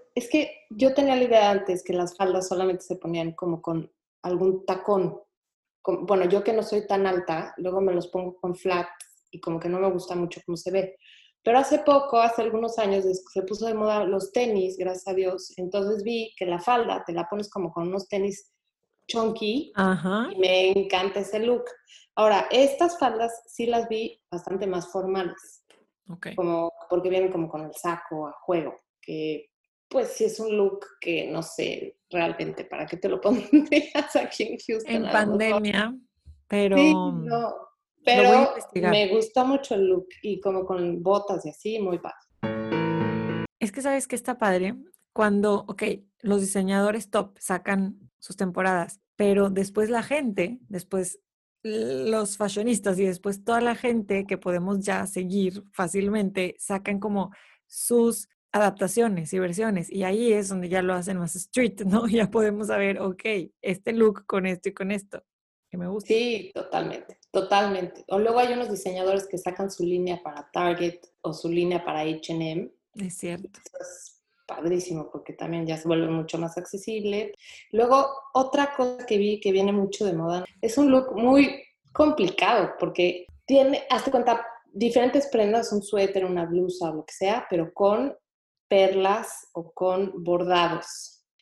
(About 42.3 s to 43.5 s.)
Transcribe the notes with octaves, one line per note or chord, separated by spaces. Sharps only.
A2 C#5
E3 A#4
A2
E3